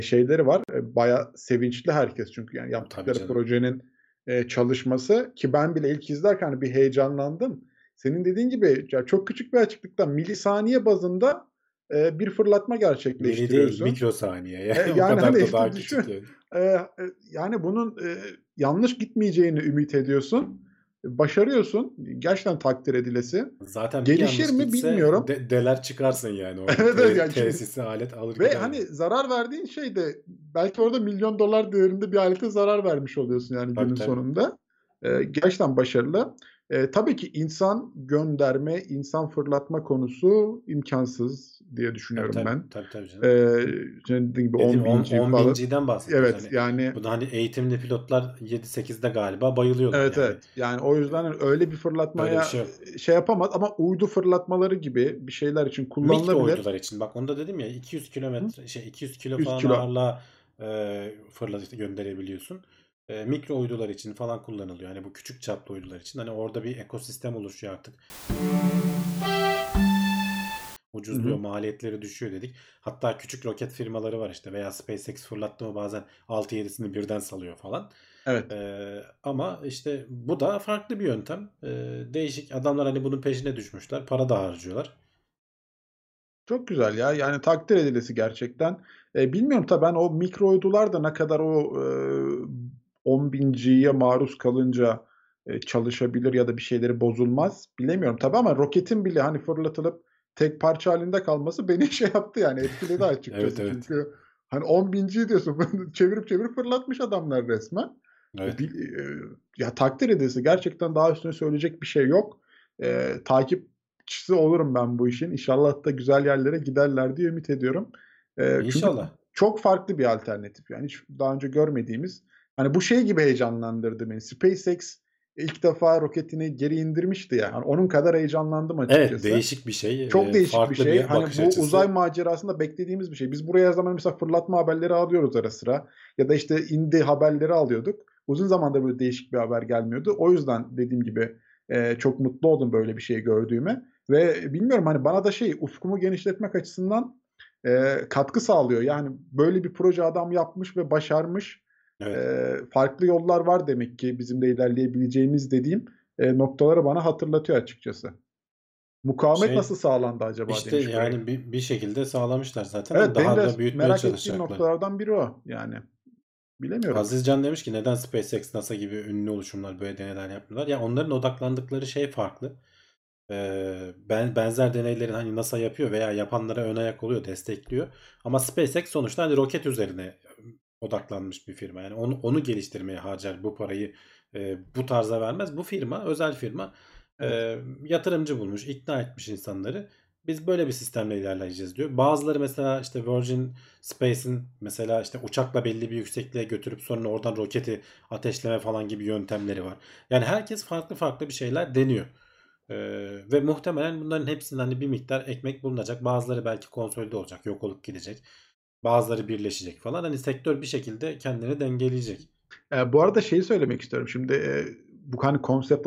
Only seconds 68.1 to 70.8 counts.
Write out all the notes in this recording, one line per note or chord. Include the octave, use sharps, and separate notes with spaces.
D3 F3 F#3
G4 E5
G3 A5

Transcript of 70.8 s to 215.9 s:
Ucuzluyor, Hı hı. maliyetleri düşüyor dedik. Hatta küçük roket firmaları var işte veya SpaceX fırlattı mı bazen 6-7'sini birden salıyor falan. Evet. E, ama işte bu da farklı bir yöntem. E, değişik adamlar hani bunun peşine düşmüşler. Para da harcıyorlar. Çok güzel ya. Yani takdir edilesi gerçekten. E, bilmiyorum tabii ben o mikro uydular da ne kadar o e, 10 bin G'ye maruz kalınca çalışabilir ya da bir şeyleri bozulmaz. Bilemiyorum tabii ama roketin bile hani fırlatılıp tek parça halinde kalması beni şey yaptı yani etkiledi açıkçası. Evet, evet. Çünkü hani 10 bin G diyorsun çevirip çevirip fırlatmış adamlar resmen. Evet. Bir- e, ya takdir edilesi gerçekten daha üstüne söyleyecek bir şey yok. E, takipçisi olurum ben bu işin. İnşallah da güzel yerlere giderler diye ümit ediyorum. E, İnşallah. çok farklı bir alternatif. Yani hiç daha önce görmediğimiz. Hani bu şey gibi heyecanlandırdı beni. SpaceX ilk defa roketini geri indirmişti ya. Hani onun kadar heyecanlandım açıkçası. Evet değişik bir şey. Çok Ee, değişik bir şey. hani bakış bu açısı. uzay macerasında beklediğimiz bir şey. Biz buraya her zaman mesela fırlatma haberleri alıyoruz ara sıra. Ya da işte indi haberleri alıyorduk. Uzun zamandır böyle değişik bir haber gelmiyordu. O yüzden dediğim gibi e, çok mutlu oldum böyle bir şey gördüğüme. Ve bilmiyorum hani bana da şey ufkumu genişletmek açısından e, katkı sağlıyor. Yani böyle bir proje adam yapmış ve başarmış. Evet. E, farklı yollar var demek ki bizim de ilerleyebileceğimiz dediğim e, noktaları bana hatırlatıyor açıkçası. Mukavemet Şey, nasıl sağlandı acaba İşte demiş buraya. yani bir, bir şekilde sağlamışlar zaten. Evet Daha da büyütmeye merak ettiğim noktalardan biri o. Yani bilemiyorum. Aziz Can demiş ki neden SpaceX, NASA gibi ünlü oluşumlar böyle deneyler yapmıyorlar? Ya onların odaklandıkları şey farklı. Ee, ben benzer deneylerin hani NASA yapıyor veya yapanlara ön ayak oluyor, destekliyor. Ama SpaceX sonuçta hani roket üzerine odaklanmış bir firma. Yani onu onu geliştirmeye harcar bu parayı e, bu tarza vermez. Bu firma, özel firma e, yatırımcı bulmuş, ikna etmiş insanları. Biz böyle bir sistemle ilerleyeceğiz diyor. Bazıları mesela işte Virgin Space'in mesela işte uçakla belli bir yüksekliğe götürüp sonra oradan roketi ateşleme falan gibi yöntemleri var. Yani herkes farklı farklı bir şeyler deniyor. Ee, ve muhtemelen bunların hepsinden hani bir miktar ekmek bulunacak. Bazıları belki konsolide olacak, yok olup gidecek. Bazıları birleşecek falan. Hani sektör bir şekilde kendini dengeleyecek. E, bu arada şeyi söylemek istiyorum. Şimdi e, bu hani konsept